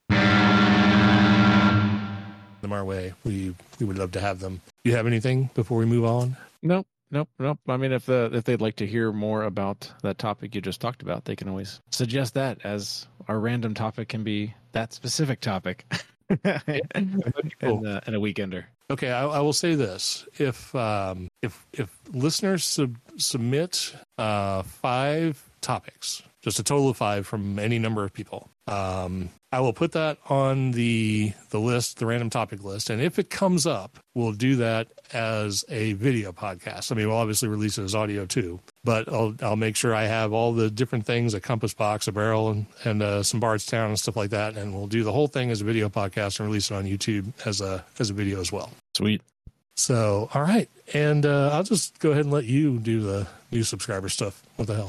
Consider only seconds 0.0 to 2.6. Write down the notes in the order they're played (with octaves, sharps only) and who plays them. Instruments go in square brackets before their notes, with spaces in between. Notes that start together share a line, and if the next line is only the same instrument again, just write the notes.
[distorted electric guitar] G#2 G3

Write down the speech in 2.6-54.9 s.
them our way. We we would love to have them. You have anything before we move on? Nope, nope, nope. I mean, if the if they'd like to hear more about that topic you just talked about, they can always suggest that as our random topic can be that specific topic. and, uh, and a weekender. Okay, I, I will say this: if um, if if listeners sub- submit uh, five topics, just a total of five from any number of people, um, I will put that on the the list, the random topic list, and if it comes up, we'll do that as a video podcast. I mean, we'll obviously release it as audio too, but I'll I'll make sure I have all the different things: a compass box, a Barrell, and and uh, some Bardstown and stuff like that, and we'll do the whole thing as a video podcast and release it on YouTube as a as a video as well. Sweet. So, all right. And uh, I'll just go ahead and let you do the new subscriber stuff. What the hell?